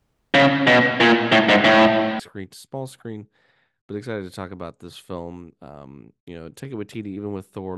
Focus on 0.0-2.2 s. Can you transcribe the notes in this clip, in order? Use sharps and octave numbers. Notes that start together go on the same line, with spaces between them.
C#3
B2
A#2
A2
G#2
A2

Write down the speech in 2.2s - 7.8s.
screen to small screen. But excited to talk about this film. Um, you know, Taika Waititi, even with Thor: